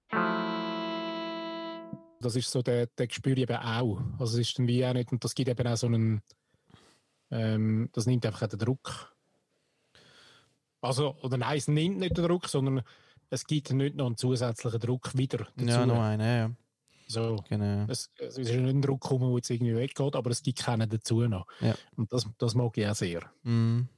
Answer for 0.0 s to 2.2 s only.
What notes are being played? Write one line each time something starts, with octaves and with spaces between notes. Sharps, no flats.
F3 F#3 A3 E4